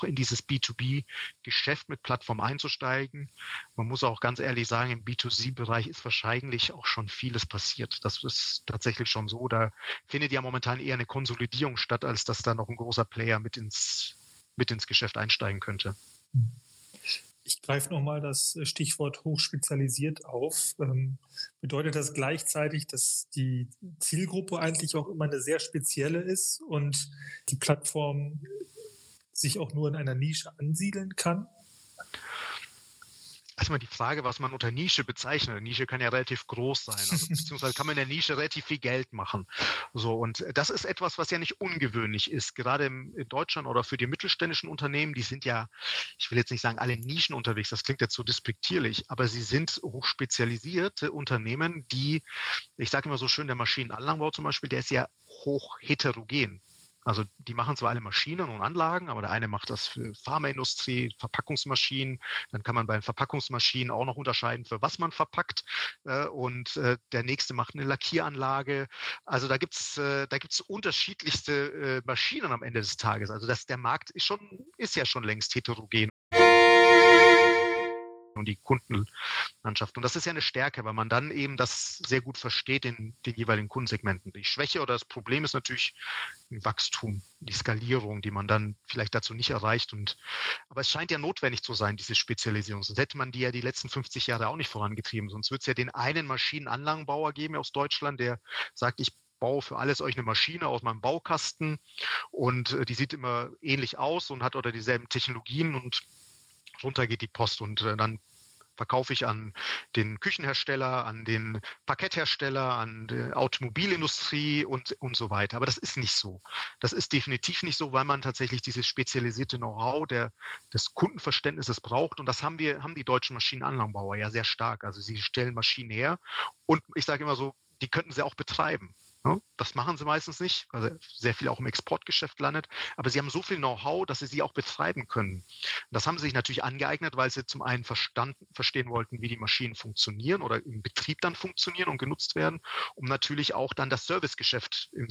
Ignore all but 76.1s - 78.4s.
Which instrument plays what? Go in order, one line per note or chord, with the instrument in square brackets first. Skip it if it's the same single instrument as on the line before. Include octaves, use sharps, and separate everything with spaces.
[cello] F4 A#4